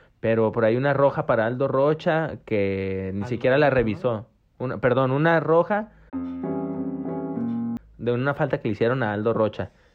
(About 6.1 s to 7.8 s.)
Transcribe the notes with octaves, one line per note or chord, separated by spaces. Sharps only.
F2
E3 G3 C#4
F2
E3 G3 C#4
A#2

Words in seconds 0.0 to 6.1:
pero por ahí una roja para Aldo Rocha que ni siquiera la revisó. Una, perdón, una roja